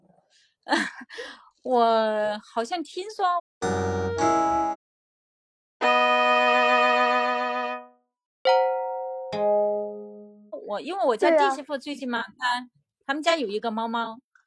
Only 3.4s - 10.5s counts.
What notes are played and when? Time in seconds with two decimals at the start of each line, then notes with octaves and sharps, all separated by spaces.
3.62 C2 F#2 A#4 D#6
4.19 G#3 C#4 E4 G#5
5.81 B3 D#5
8.45 C5 F#5 A#5
9.32 G#3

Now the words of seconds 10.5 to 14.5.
我，因为我家弟媳妇最近嘛，他他们家有一个猫猫。